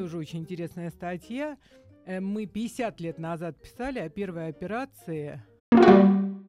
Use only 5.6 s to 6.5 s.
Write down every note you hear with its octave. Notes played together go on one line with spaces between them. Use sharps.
A#3
F4
F#4
G3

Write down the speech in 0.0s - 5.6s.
тоже очень интересная статья. Э, Мы 50 лет назад писали о первой операции